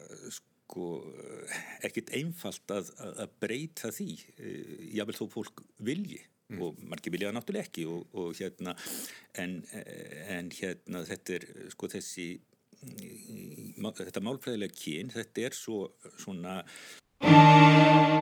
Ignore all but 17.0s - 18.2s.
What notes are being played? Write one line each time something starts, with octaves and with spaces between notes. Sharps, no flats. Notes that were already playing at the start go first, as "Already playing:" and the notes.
D#3 D4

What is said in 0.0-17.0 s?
sko ekkit einfalt að, að breyta því jável þó fólk vilji mm. og margir vilja það náttúrulega ekki og, og hérna en, en hérna þetta er sko þessi þetta málfræðilega kyn þetta er svo svona